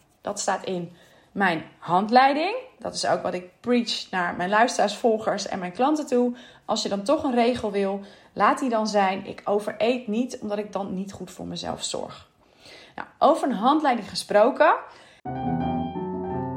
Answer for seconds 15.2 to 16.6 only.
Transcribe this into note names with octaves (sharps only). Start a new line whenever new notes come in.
C3 F#5
G5
E2 F#5
F#2 G5
F#2
F#3 A5
F#2
G5
C3 A5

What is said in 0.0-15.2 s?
Dat staat in mijn handleiding. Dat is ook wat ik preach naar mijn luisteraars, volgers en mijn klanten toe. Als je dan toch een regel wil, laat die dan zijn. Ik overeet niet, omdat ik dan niet goed voor mezelf zorg. Nou, over een handleiding gesproken.